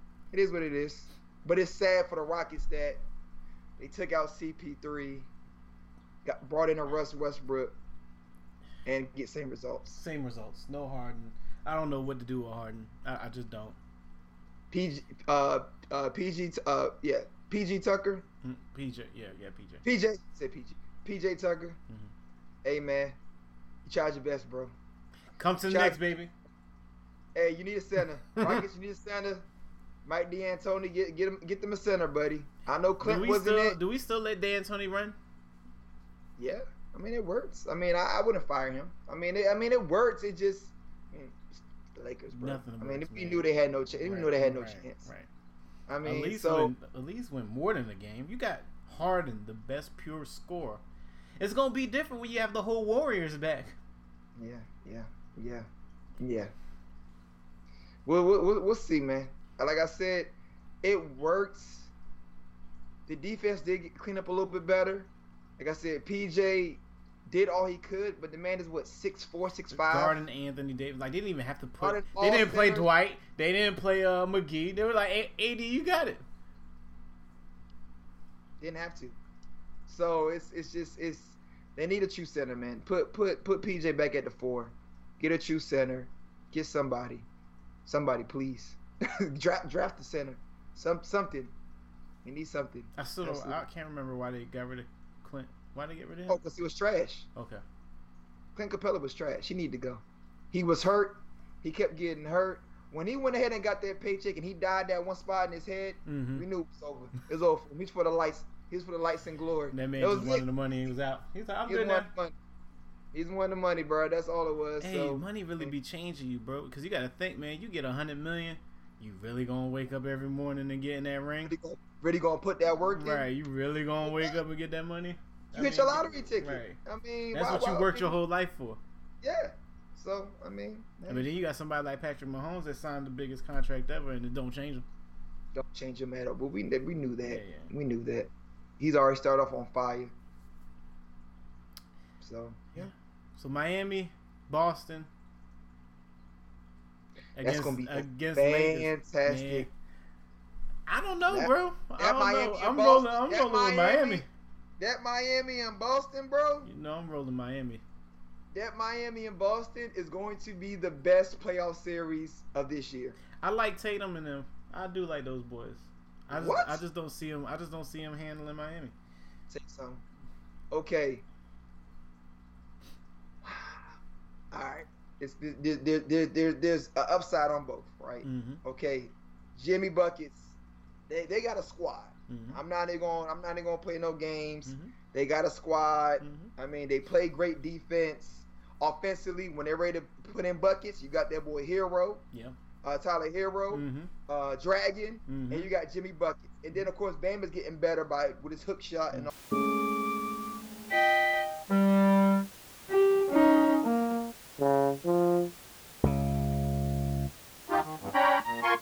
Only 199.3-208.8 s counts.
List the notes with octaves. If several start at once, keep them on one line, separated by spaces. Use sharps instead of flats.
G#3 A3 C#4 D6
F4 D#5 G5 B6
G3
G4
C#4 D#4
A#3
C#3
F3
C#2 C#3
D#2 D#4 F4 G4
D#3
E2 G2
C#4 D4 C#5 G5 A#5 B5
A#2 A#5
F4 A#4 G#5 C6 C#6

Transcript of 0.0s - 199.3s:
it is what it is. But it's sad for the Rockets that they took out CP3, got brought in a Russ Westbrook, and get same results. Same results. No Harden. I don't know what to do with Harden. I, I just don't. PG, uh, uh, PG, uh, yeah, PG Tucker, Mm, PJ, yeah, yeah, PJ. PJ, say PG, PJ Tucker. Mhm. Hey man, you tried your best, bro. Come to the next, baby. Hey, you need a center. Rockets, you need a center. Mike D'Antoni, get get him, get them a center, buddy. I know Clint wasn't still it. do we still let D'Antoni run? Yeah, I mean it works. I mean I, I wouldn't fire him. I mean it, I mean it works. It just I mean, it's the Lakers, bro. Nothing I mean if we man. knew they had no chance, we knew they had no right, chance. Right. I mean at least so at least win more than a game. You got Harden, the best pure scorer. It's gonna be different when you have the whole Warriors back. yeah, yeah, yeah, yeah. We'll, we'll, we'll, we'll see, man. Uh, like I said, it works. The defense did clean up a little bit better. Like I said, PJ did all he could, but the man is what six four, six five. Garden Anthony Davis, like they didn't even have to put. They didn't play center. Dwight. They didn't play uh, McGee. They were like, "A- "AD, you got it." Didn't have to. So it's it's just it's they need a true center, man. Put put put PJ back at the four. Get a true center. Get somebody. Somebody, please. draft draft the center. Some something. We need something. I still don't. I can't remember why they got rid of Clint. Why did they get rid of him? Oh, because he was trash. Okay. Clint Capela was trash. He need to go. He was hurt. He kept getting hurt. When he went ahead and got that paycheck and he died that one spot in his head, hmm we knew it was over. It was over. He's for the lights. He's for the lights and glory. That man It was just wanted the money. He was out. He's like, "I'm He's good now." the money. He's wanting the money, bro. That's all it was. Hey, so money really be changing you, bro. Because you got to think, man. You get a hundred million, you really gonna wake up every morning and get in that ring, really gonna, really gonna put that work in. right? You really gonna wake up and get that money? I You mean, your lottery ticket. Right. I mean, That's why- what you worked your whole life for. Yeah. So I mean, But then you got somebody like Patrick Mahomes that signed the biggest contract ever, and it don't change him. don't change him at all. But we we knew that. Yeah, yeah. We knew that. He's already started off on fire. So yeah, So Miami, Boston. that's gonna be against fantastic. I don't know, That- bro. I that don't Miami know. I'm Boston- rolling. I'm rolling with Miami- Miami. That Miami and Boston, bro. You know, I'm rolling Miami. That Miami and Boston is going to be the best playoff series of this year. I like Tatum and them. I do like those boys. I just, What? I just don't see him. I just don't see him handling Miami. Take some. Okay. All right. It's there, there, there, there, there's an upside on both, right? Mm-hmm. Okay. Jimmy buckets. They they got a squad. Mm-hmm. I'm not even going. I'm not even going to play no games. Mm-hmm. They got a squad. Mm-hmm. I mean, they play great defense. Offensively, when they're ready to put in buckets, you got that boy Herro, Yeah. uh, Tyler Herro, Mm-hmm. uh, Dragon, Mhm. and you got Jimmy buckets. And then of course Bam is getting better by with his hook shot and Mhm.